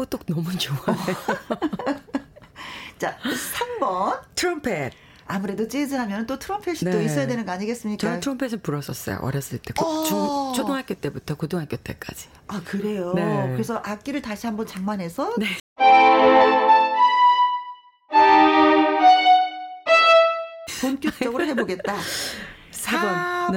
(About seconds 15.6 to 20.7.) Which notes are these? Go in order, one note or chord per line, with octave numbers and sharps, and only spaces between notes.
A3 C4 E4 A4 G5
A5
A5
B5
D#4 G4 A5
F#5
E5